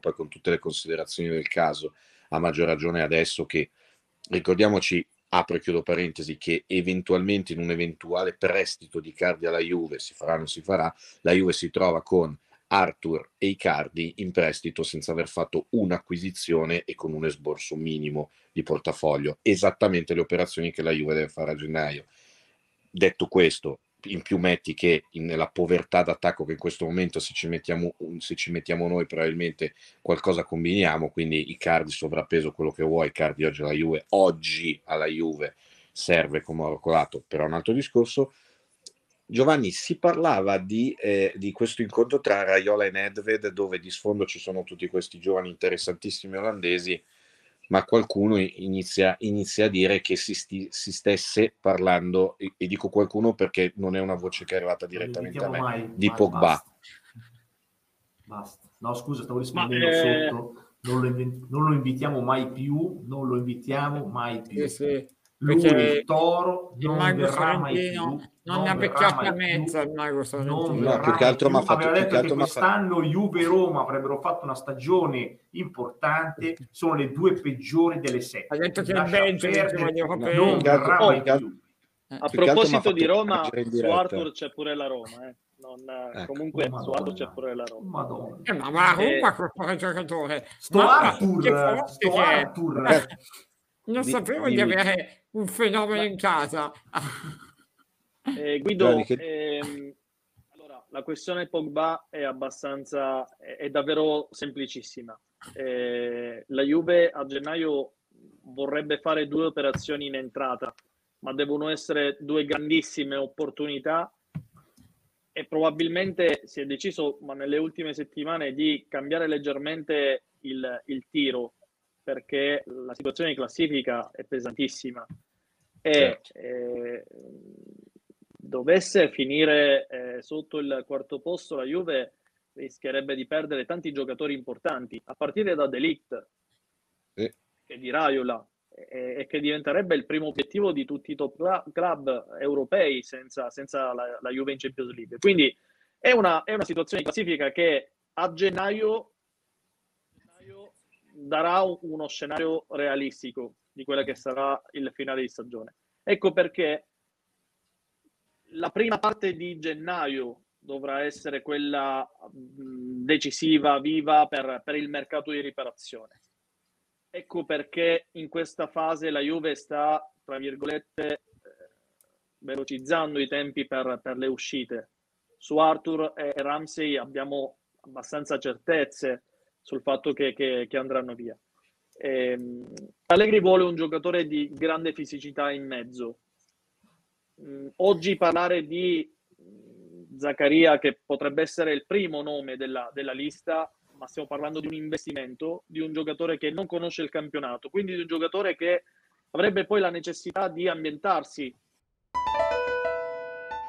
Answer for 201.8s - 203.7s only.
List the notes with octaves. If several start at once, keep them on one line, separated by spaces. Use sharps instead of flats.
B5
A5
D5
E5
B4
B4
E5
A5